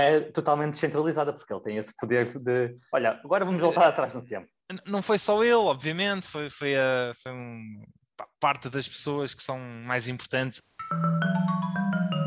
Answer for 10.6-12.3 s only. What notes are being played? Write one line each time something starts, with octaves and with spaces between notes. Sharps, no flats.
E6
E3
E3
F#3
A5
C#6
B5
G3
F3
D#3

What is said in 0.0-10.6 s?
é totalmente descentralizada, porque ele tem esse poder de olha, agora vamos voltar atrás no tempo. Não foi só ele, obviamente, foi, foi, a, foi um, parte das pessoas que são mais importantes